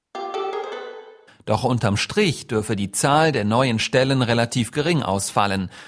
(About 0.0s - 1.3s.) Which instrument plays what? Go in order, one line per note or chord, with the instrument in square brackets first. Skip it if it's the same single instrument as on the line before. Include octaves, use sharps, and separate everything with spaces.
[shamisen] F4 G4
G4 A4
G#4 A#4
C5
A4 B4